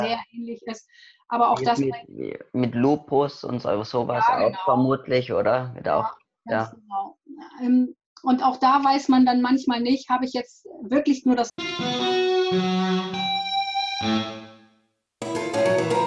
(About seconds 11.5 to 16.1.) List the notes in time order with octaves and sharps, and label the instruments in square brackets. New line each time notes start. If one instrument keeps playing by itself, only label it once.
[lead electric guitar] F4
B3
F#4
F#3
G5
A2
[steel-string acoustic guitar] E4
F4 A4
A2 F3 A3 C#4
F#3
E3
F3 A#4 B4